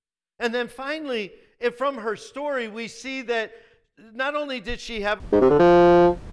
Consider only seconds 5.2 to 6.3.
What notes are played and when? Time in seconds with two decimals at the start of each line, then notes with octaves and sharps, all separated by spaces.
5.32 G#2
5.41 C3
5.50 D3
5.59 F3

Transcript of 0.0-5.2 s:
And then finally, from her story, we see that not only did she have